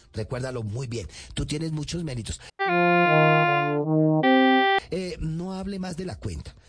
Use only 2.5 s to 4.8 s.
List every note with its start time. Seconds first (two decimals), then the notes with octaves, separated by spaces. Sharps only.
2.60 G4
2.69 F3 F4
3.07 D#3
3.45 D3
3.85 D#3
4.23 C4 G4